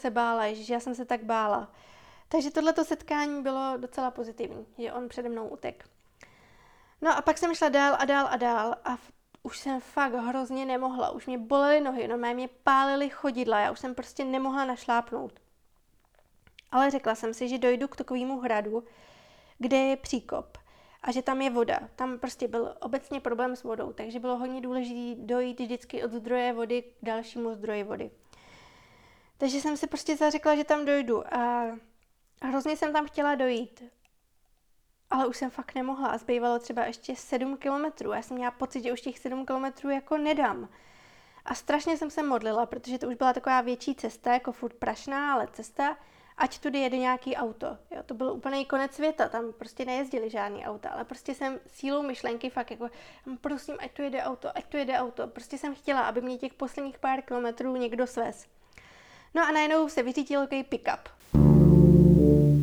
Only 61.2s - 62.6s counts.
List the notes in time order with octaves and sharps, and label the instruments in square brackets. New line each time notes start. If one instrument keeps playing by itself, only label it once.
[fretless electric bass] D2 [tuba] F3
[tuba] D3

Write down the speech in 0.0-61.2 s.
se bála, že já jsem se tak bála. Takže tohleto setkání bylo docela pozitivní, že on přede mnou utek. No a pak jsem šla dál a dál a dál a už jsem fakt hrozně nemohla. Už mě bolely nohy, no mě pálily chodidla, já už jsem prostě nemohla našlápnout. Ale řekla jsem si, že dojdu k takovému hradu, kde je příkop a že tam je voda. Tam prostě byl obecně problém s vodou, takže bylo hodně důležité dojít vždycky od zdroje vody k dalšímu zdroji vody. Takže jsem si prostě zařekla, že tam dojdu a hrozně jsem tam chtěla dojít. Ale už jsem fakt nemohla a zbývalo třeba ještě 7 kilometrů. Já jsem měla pocit, že už těch 7 kilometrů jako nedám. A strašně jsem se modlila, protože to už byla taková větší cesta, jako furt prašná, ale cesta, ať tudy jede nějaký auto. Jo, to byl úplný konec světa, tam prostě nejezdili žádný auta, ale prostě jsem sílou myšlenky fakt jako, prosím, ať tu jede auto, ať tu jede auto. Prostě jsem chtěla, aby mě těch posledních pár kilometrů někdo svez. No a najednou se vyřítil takový pick-up,